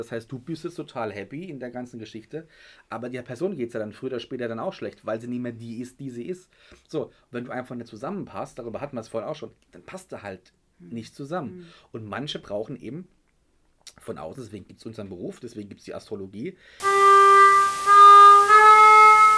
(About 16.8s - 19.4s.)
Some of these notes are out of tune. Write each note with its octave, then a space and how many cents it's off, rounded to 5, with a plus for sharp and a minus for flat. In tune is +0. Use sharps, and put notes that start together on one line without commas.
G4 +15
G#4 -45
A4 -40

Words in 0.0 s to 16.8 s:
Das heißt, du bist jetzt total happy in der ganzen Geschichte, aber der Person geht es ja dann früher oder später dann auch schlecht, weil sie nicht mehr die ist, die sie ist. So, wenn du einfach nicht zusammenpasst, darüber hatten wir es vorhin auch schon, dann passt er halt hm. nicht zusammen. Mhm. Und manche brauchen eben von außen, deswegen gibt es unseren Beruf, deswegen gibt es die Astrologie,